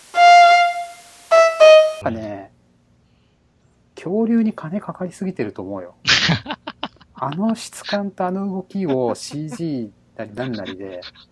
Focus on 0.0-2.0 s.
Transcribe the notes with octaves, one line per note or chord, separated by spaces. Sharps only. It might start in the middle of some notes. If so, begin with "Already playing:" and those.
F5
E5
D#5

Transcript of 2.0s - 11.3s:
ぱね、恐竜に金かかりすぎてると思うよ。あの質感とあの動きを CG なり何なりで